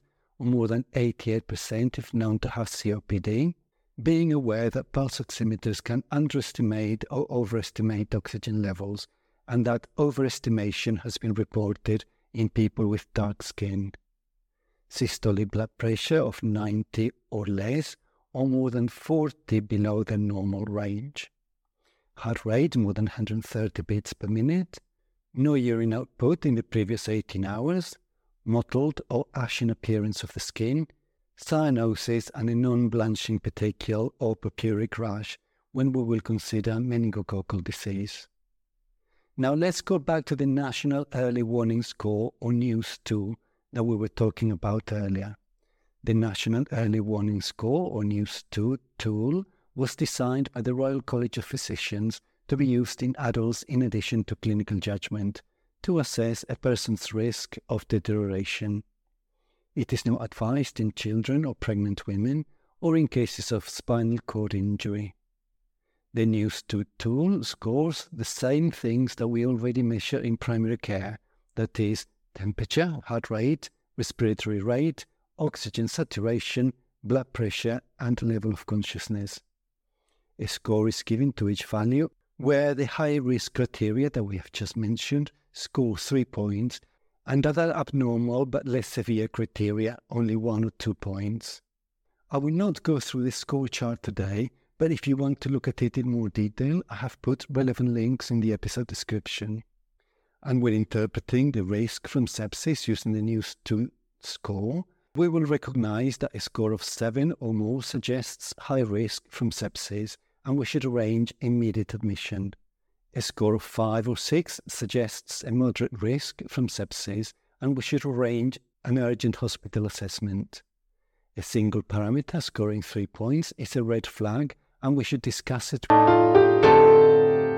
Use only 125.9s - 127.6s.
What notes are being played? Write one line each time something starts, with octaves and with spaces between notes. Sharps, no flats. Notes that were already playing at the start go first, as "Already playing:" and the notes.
Already playing: A2 A3 D4 D#4
F4
G4
D3 A3 C4 D#4 A4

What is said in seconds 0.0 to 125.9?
or more than 88% if known to have COPD, being aware that pulse oximeters can underestimate or overestimate oxygen levels, and that overestimation has been reported in people with dark skin. Systolic blood pressure of 90 or less, or more than 40 below the normal range. Heart rate more than 130 beats per minute. No urine output in the previous 18 hours mottled or ashen appearance of the skin, cyanosis, and a non-blanching petechial or purpuric rash when we will consider meningococcal disease. Now let's go back to the National Early Warning Score or NEWS2 that we were talking about earlier. The National Early Warning Score or NEWS2 tool was designed by the Royal College of Physicians to be used in adults in addition to clinical judgment to assess a person's risk of deterioration. It is not advised in children or pregnant women or in cases of spinal cord injury. The NEWS2 tool scores the same things that we already measure in primary care that is, temperature, heart rate, respiratory rate, oxygen saturation, blood pressure, and level of consciousness. A score is given to each value where the high risk criteria that we have just mentioned score three points and other abnormal but less severe criteria only one or two points. I will not go through this score chart today but if you want to look at it in more detail, I have put relevant links in the episode description. And when interpreting the risk from sepsis using the NEWS2 score, we will recognize that a score of 7 or more suggests high risk from sepsis and we should arrange immediate admission. A score of 5 or 6 suggests a moderate risk from sepsis and we should arrange an urgent hospital assessment. A single parameter scoring 3 points is a red flag and we should discuss it